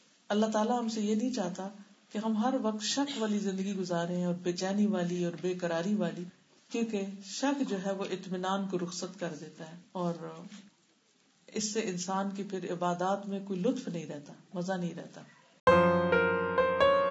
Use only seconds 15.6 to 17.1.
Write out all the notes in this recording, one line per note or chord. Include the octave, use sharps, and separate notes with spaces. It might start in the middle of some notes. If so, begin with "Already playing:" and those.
F#2 F3 C5
A#4
C5
C#5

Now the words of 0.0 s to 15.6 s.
اللہ تعالیٰ ہم سے یہ نہیں چاہتا کہ ہم ہر وقت شک والی زندگی گزارے اور بے چینی والی اور بے قراری والی، کیونکہ شک جو ہے وہ اطمینان کو رخصت کر دیتا ہے اور اس سے انسان کی پھر عبادات میں کوئی لطف نہیں رہتا، مزہ نہیں رہتا۔